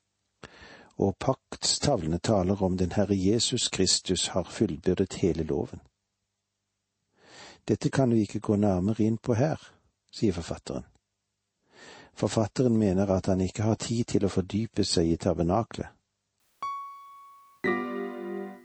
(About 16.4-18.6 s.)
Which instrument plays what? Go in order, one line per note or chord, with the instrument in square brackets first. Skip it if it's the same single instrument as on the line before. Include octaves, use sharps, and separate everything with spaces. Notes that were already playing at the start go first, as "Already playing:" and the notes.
[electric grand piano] C#6
[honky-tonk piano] G3 B3 F4 [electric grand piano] D6 A#6 B6